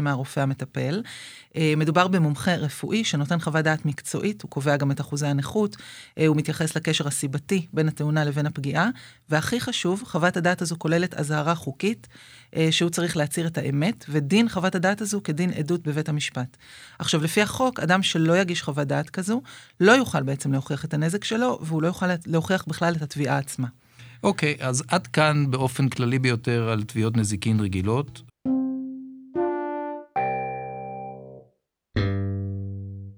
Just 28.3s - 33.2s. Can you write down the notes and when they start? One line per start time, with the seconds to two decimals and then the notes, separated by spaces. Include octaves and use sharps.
28.46 C4
29.35 D4 F4
30.16 C2 G5
31.96 G2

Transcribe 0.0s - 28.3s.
מהרופא המטפל. אה, מדובר במומחה רפואי שנותן חוות דעת מקצועית, הוא קובע גם את אחוזי הנכות, אה, הוא מתייחס לקשר הסיבתי בין התאונה לבין הפגיעה, והכי חשוב, חוות הדעת הזו כוללת אזהרה חוקית, אה, שהוא צריך להצהיר את האמת, ודין חוות הדעת הזו כדין עדות בבית המשפט. עכשיו, לפי החוק, אדם שלא יגיש חוות דעת כזו, לא יוכל בעצם להוכיח את הנזק שלו, והוא לא יוכל להוכיח בכלל את התביעה עצמה. אוקיי, okay, אז עד כאן באופן כללי ביותר על תביעות נזיקין רגילות.